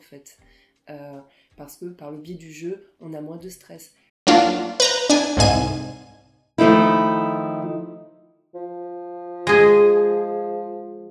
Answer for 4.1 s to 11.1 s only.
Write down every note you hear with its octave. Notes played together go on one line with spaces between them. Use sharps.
F#3 A#3 D4 F4
B4 A#5 G6
D4 G#5
C2 G#2 G#4 G#5 D#7
D#3 F3 A3 D#4 E4
F3
G#3 G#4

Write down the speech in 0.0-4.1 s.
fait. Euh, parce que par le biais du jeu, on a moins de stress.